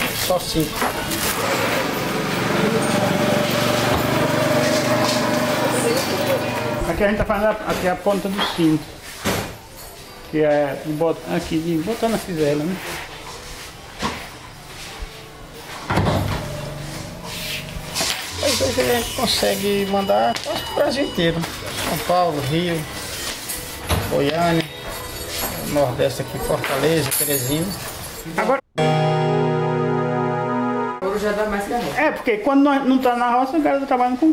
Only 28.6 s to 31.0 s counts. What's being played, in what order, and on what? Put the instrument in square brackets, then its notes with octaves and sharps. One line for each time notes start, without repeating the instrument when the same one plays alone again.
[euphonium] B2 [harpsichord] D#3 [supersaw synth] B3 G#4 A#4